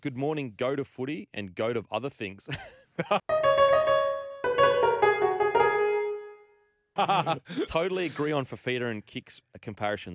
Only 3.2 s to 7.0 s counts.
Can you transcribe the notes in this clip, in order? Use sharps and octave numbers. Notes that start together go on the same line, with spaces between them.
D#5
C#5
C#5
C#5
D#5
C#5
B4
C#5
B4
A#4
G#4
F#4
G#4
A#4
G#4